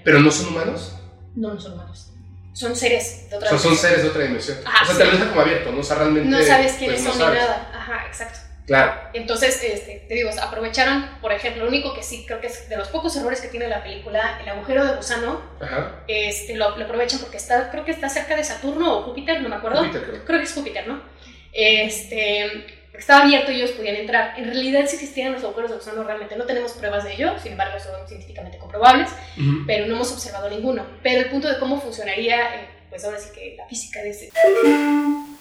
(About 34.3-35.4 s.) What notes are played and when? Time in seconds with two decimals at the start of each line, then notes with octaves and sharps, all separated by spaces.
34.36 E5
34.45 G4
34.55 A#4
34.64 D4